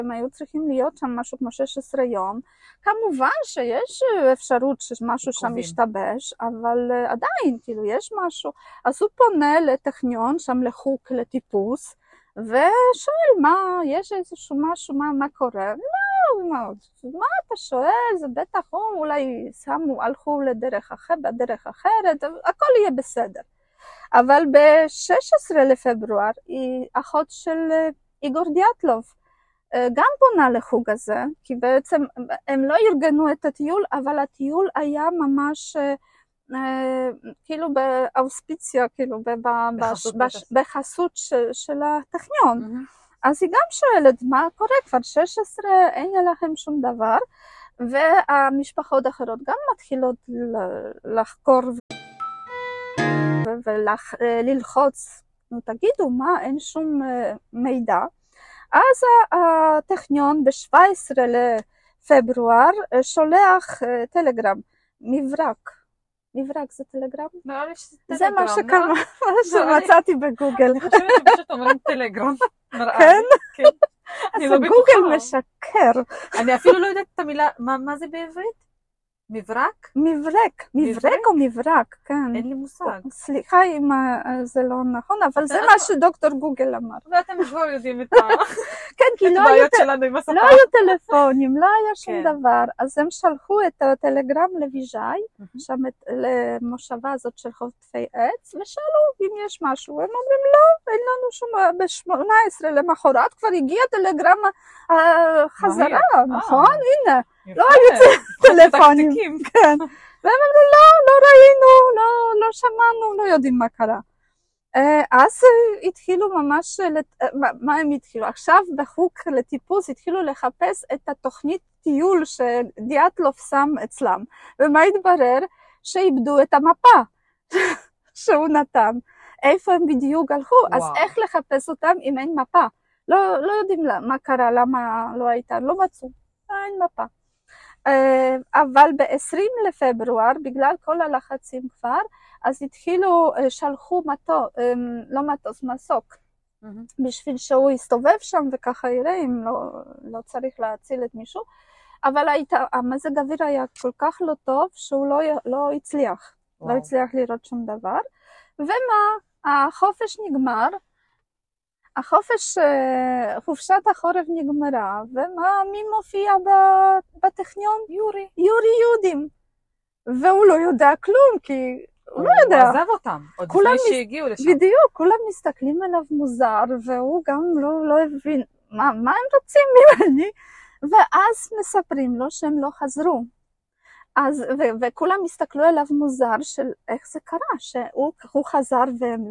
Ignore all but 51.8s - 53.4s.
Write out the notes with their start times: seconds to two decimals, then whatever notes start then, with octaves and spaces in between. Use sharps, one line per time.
51.91 G5
52.20 E6
52.50 B4
52.98 D3 A#3 D#4 F4 G#4 A#4 C5 G#6